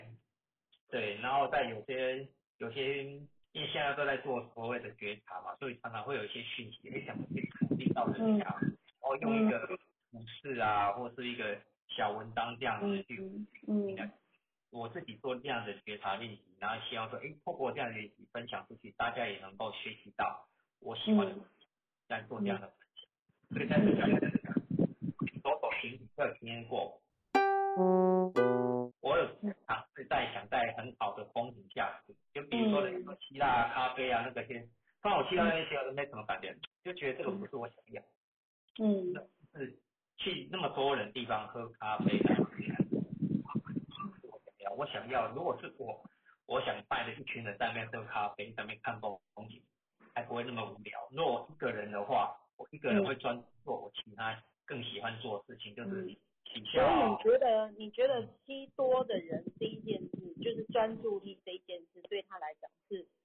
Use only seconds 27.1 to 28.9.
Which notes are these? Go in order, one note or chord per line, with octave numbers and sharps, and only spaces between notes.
G4 G5
F#3
B2 G4 B4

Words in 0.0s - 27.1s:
对，然后在有些有些，因为现在都在做所谓的觉察嘛，所以常常会有一些讯息，也想去肯定到人家，然后用一个股市啊，或是一个小文章这样子嗯去嗯嗯我自己做这样的觉察练习，然后希望说，哎，透过这样的练习分享出去，大家也能够学习到我喜欢的东西，在做这样的分享。所以在这条走走停停，都有体验过。